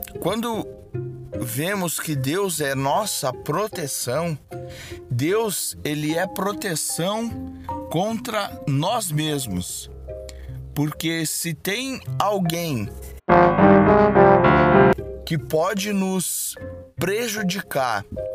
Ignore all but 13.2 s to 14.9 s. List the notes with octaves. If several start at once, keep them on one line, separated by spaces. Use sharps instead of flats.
G#1 F3
G2 D#3 G3
C2 G#3
C3 F3 G3
D2 F3
C3 G3